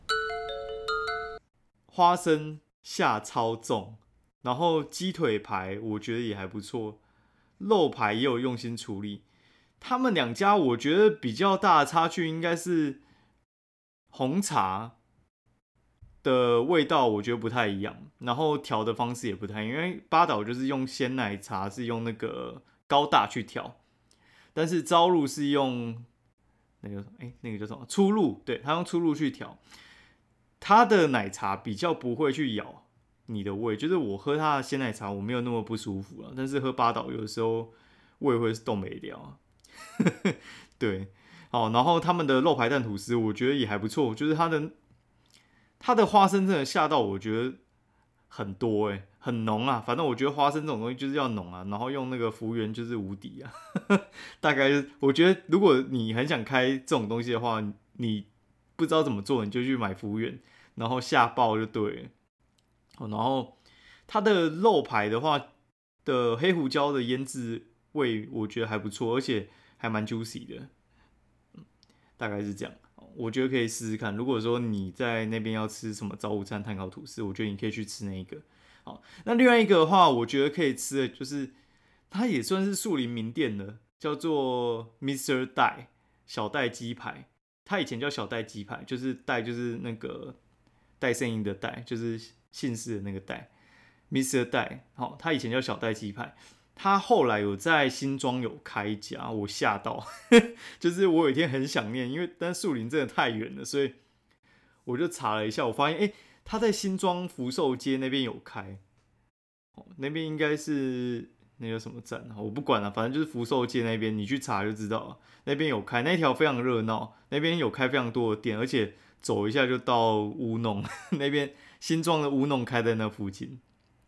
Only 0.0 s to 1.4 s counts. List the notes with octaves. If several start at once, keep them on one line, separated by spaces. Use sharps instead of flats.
A4 E6 F#6
F5
C#5
A4
A4 D#6 F6
F5 E6 F#6